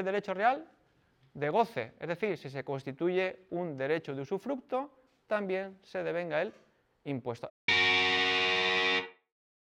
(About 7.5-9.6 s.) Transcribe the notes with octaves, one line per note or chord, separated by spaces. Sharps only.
F#4 A#4